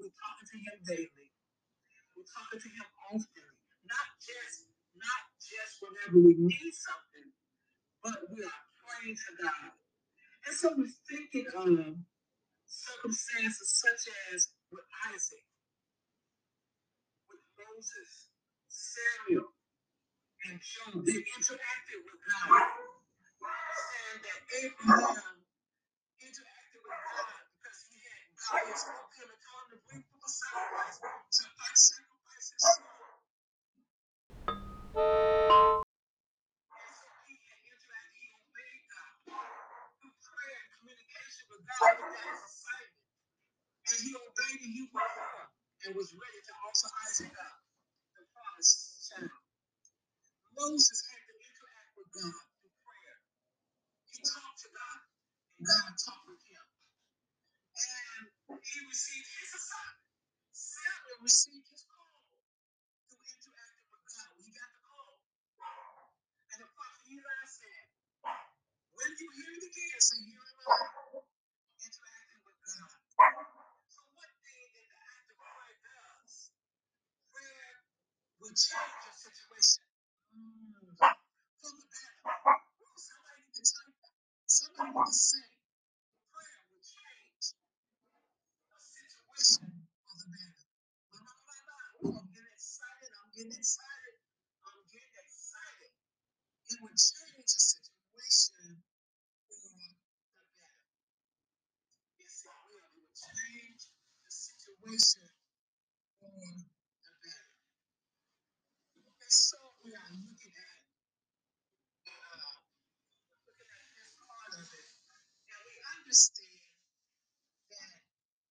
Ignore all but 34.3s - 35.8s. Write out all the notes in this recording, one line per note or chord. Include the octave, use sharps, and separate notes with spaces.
D#6
A4 D#5
C6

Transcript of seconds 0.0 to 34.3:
we're talking to Him daily? We're talking to Him often, not just not just whenever we need something, but we are praying to God. And so we're thinking of circumstances such as with Isaac, with Moses, Samuel, and Job. They interacted with God. We understand that Abraham interacted with God because he had God had spoken him and told him to bring forth sacrifice to sacrifice his son. And